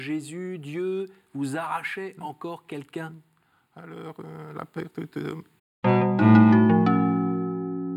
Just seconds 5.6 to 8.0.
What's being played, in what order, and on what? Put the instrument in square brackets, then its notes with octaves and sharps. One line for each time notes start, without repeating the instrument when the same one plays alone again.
[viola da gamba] B2 [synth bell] G3
[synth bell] G3
[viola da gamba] A2 [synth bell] D#4
[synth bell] D#4
F#4
F3
C#4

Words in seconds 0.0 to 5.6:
Jésus, Dieu, vous arrachait encore quelqu'un? Alors, euh, la, perte de,